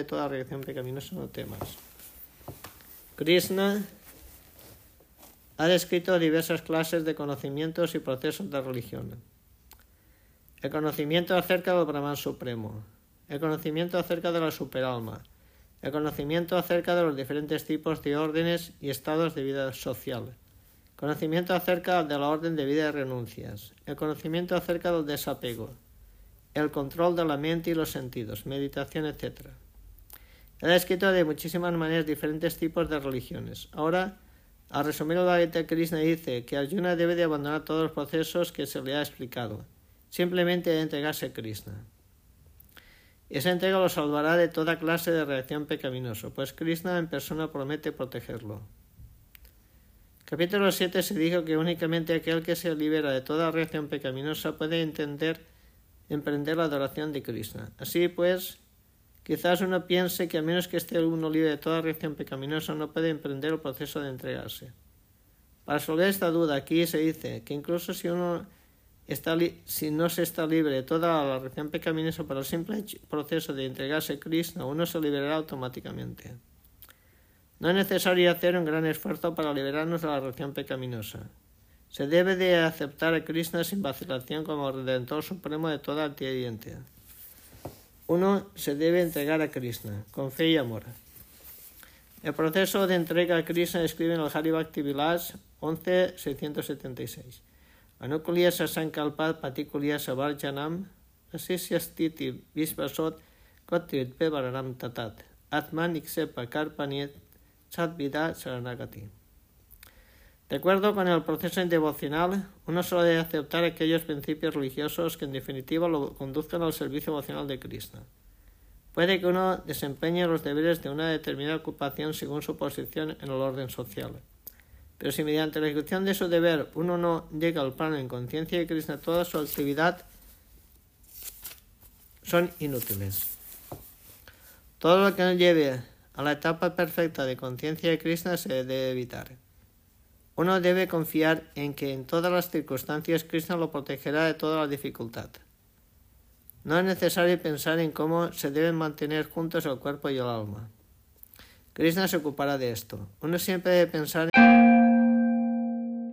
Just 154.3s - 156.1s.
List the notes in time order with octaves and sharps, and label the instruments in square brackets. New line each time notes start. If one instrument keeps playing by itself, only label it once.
[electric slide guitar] A#3 C5 G5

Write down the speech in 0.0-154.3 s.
toda reacción pecaminosa, no temas. Krishna ha descrito diversas clases de conocimientos y procesos de religión. El conocimiento acerca del Brahman Supremo, el conocimiento acerca de la superalma, el conocimiento acerca de los diferentes tipos de órdenes y estados de vida social, conocimiento acerca de la orden de vida y renuncias, el conocimiento acerca del desapego, el control de la mente y los sentidos, meditación, etc. Él ha escrito de muchísimas maneras diferentes tipos de religiones. Ahora, al resumir el Bhagavad Krishna dice que Arjuna debe de abandonar todos los procesos que se le ha explicado, simplemente de entregarse a Krishna. Esa entrega lo salvará de toda clase de reacción pecaminosa, pues Krishna en persona promete protegerlo. Capítulo 7 se dijo que únicamente aquel que se libera de toda reacción pecaminosa puede entender, emprender la adoración de Krishna. Así pues, quizás uno piense que a menos que esté uno libre de toda reacción pecaminosa no puede emprender el proceso de entregarse. Para resolver esta duda, aquí se dice que incluso si uno si no se está libre de toda la reacción pecaminosa por el simple proceso de entregarse a Krishna, uno se liberará automáticamente. No es necesario hacer un gran esfuerzo para liberarnos de la reacción pecaminosa. Se debe de aceptar a Krishna sin vacilación como Redentor Supremo de toda antievidencia. Uno se debe entregar a Krishna, con fe y amor. El proceso de entrega a Krishna escribe en el Hari Bhakti Vilas 11.676. Anukulya sasankalpat patikulya savarjanam asisyastiti visvasot pevaranam tatat atman iksepa karpaniet vida saranagati. De acuerdo con el proceso devocional, uno solo debe aceptar aquellos principios religiosos que en definitiva lo conduzcan al servicio emocional de Krishna. Puede que uno desempeñe los deberes de una determinada ocupación según su posición en el orden social pero si mediante la ejecución de su deber uno no llega al plano en conciencia de Krishna, toda su actividad son inútiles. Todo lo que no lleve a la etapa perfecta de conciencia de Krishna se debe evitar. Uno debe confiar en que en todas las circunstancias Krishna lo protegerá de toda la dificultad. No es necesario pensar en cómo se deben mantener juntos el cuerpo y el alma. Krishna se ocupará de esto. Uno siempre debe pensar